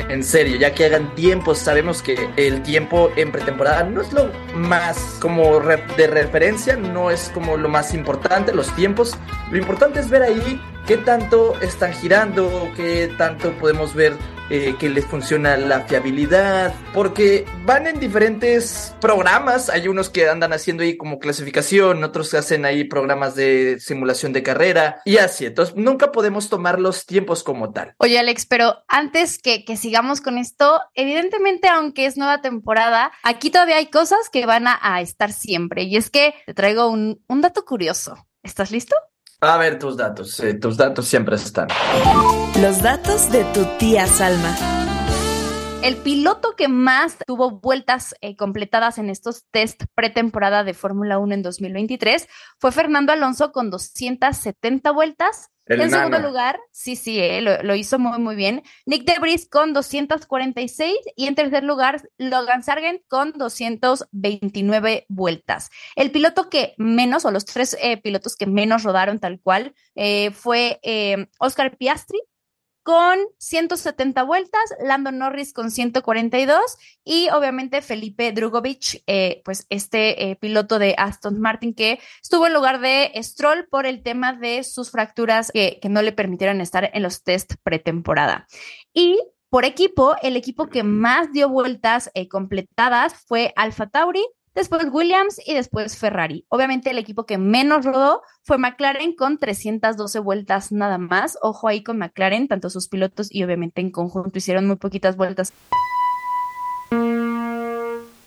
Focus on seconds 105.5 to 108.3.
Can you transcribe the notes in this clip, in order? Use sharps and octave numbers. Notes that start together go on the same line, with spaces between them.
B5
A#3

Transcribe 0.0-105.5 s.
En serio, ya que hagan tiempos. Sabemos que el tiempo en pretemporada no es lo más como de referencia, no es como lo más importante, los tiempos. Lo importante es ver ahí qué tanto están girando, qué tanto podemos ver eh, que les funciona la fiabilidad, porque van en diferentes programas, hay unos que andan haciendo ahí como clasificación, otros que hacen ahí programas de simulación de carrera y así, entonces nunca podemos tomar los tiempos como tal. Oye, Alex, pero antes que, que sigamos con esto, evidentemente, aunque es nueva temporada, aquí todavía hay cosas que van a, a estar siempre. Y es que te traigo un, un dato curioso. ¿Estás listo? A ver tus datos, eh, tus datos siempre están. Los datos de tu tía Salma. El piloto que más tuvo vueltas eh, completadas en estos test pretemporada de Fórmula 1 en 2023 fue Fernando Alonso con 270 vueltas. en segundo lugar, sí, sí, eh, lo, hizo muy, muy bien. Nick Debris con 246 y en tercer lugar, Logan Sargent con 229 vueltas. El piloto que menos, o los tres eh, pilotos que menos rodaron tal cual, fue Oscar Piastri con 170 vueltas, Lando Norris con 142 y obviamente Felipe Drugovich, eh, pues este eh, piloto de Aston Martin que estuvo en lugar de Stroll por el tema de sus fracturas que, no le permitieron estar en los test pretemporada. Y por equipo, el equipo que más dio vueltas eh, completadas fue Alfa Tauri después Williams y después Ferrari. Obviamente el equipo que menos rodó fue McLaren con 312 vueltas nada más. Ojo ahí con McLaren, tanto sus pilotos y obviamente en conjunto hicieron muy poquitas vueltas